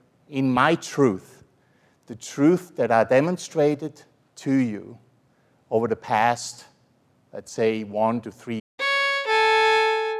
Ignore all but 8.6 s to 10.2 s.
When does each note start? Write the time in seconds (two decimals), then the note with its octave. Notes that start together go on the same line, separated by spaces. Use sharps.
8.79 C#5
9.27 A4 G#5